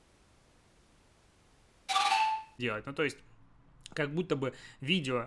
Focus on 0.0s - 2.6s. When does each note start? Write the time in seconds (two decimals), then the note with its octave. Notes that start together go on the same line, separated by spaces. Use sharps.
1.89 G5
1.94 D6
1.99 G#5
2.05 G5
2.10 A5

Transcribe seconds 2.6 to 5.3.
делать? Ну, то есть как будто бы видео